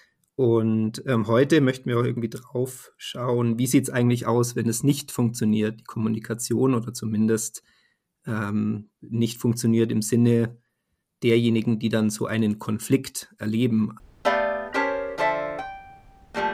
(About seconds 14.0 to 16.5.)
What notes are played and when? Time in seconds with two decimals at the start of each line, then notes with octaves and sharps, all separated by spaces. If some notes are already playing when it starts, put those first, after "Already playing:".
14.25 A3 B3 G4 D5 F5
14.74 C#4 G4 A#4 C5 C#5 A5
15.18 D3 F3 A4 C5 D5 E5
15.59 G5
16.34 F3 G3 A3 A#3